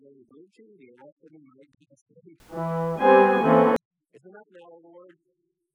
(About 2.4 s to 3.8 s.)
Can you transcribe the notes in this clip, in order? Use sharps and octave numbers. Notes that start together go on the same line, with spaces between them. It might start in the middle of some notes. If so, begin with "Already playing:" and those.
E3
G3 B3 C4 G4 C5 G#5
E3 A#3 C4 C#4 A4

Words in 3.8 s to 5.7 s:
is enough now, Lord?